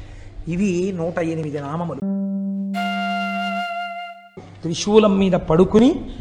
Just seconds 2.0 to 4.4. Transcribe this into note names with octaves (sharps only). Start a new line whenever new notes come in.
G3
F5